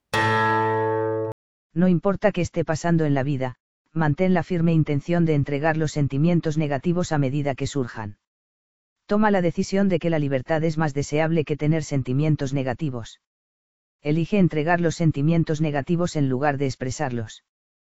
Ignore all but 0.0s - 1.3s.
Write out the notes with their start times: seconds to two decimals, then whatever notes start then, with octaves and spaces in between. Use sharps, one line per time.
0.14 A2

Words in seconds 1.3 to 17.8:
No importa qué esté pasando en la vida, mantén la firme intención de entregar los sentimientos negativos a medida que surjan. Toma la decisión de que la libertad es más deseable que tener sentimientos negativos. Elige entregar los sentimientos negativos en lugar de expresarlos.